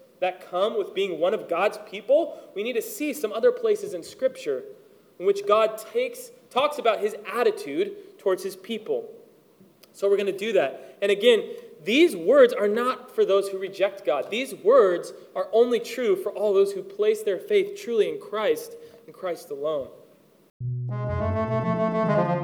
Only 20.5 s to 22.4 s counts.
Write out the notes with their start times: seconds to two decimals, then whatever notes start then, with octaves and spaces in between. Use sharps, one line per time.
20.60 B2
20.90 G#3
21.08 F2 G#3
21.19 F#2 A3
21.34 G#2 A3
21.48 B2 A3
21.63 F3 A3
21.77 A3
21.93 A3
22.03 F3
22.07 D3 G#3
22.17 F3
22.27 F3